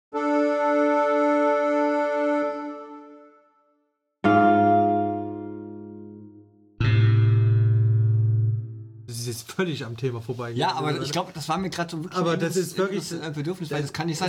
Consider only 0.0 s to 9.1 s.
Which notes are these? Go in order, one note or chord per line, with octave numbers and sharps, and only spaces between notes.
D4 A4
G#2 F4 F5
A2 C3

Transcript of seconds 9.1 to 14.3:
ist völlig am Thema vorbei. Ja, aber ich glaube, das war mir gerade so wirklich Aber ein das ist wirklich inneres, äh, Bedürfnis, weil das kann nicht sein.